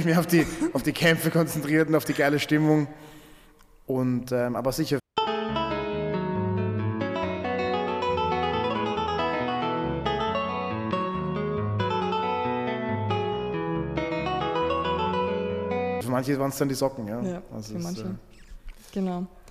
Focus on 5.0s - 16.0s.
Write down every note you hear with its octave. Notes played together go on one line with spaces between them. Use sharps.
A4
A3 G#4
C#2
E4
G#3 D#4
D#2
F#3
G#2
A3
A2
F#3 C#4
E4
F#2 D#4
B3 F#4
F#4
F#2
G#4
F#3 A4
B4
E2
A4
B3 F#4
G#4
A2 A4
B4
C#5
G#3 B4
G#4
E2 A4
G#4
B3 E4
D#4
B2
F#4
E3 A4
C#2
A3 G#4
A4
F#2
C#5
B3
A2
F#3 C#5
D#2
G#3
G#2
F#3 B4
A4
F#2 G#4
A4
B3
B2
A3
G#2
F#3 G#4
B1
E3
C#2
E3 D#4
D#4
C#2
F#4
E3 G#4
B4
E2
C#5
F#3 B4
A4
F#2
B4
G#3
F#2
B3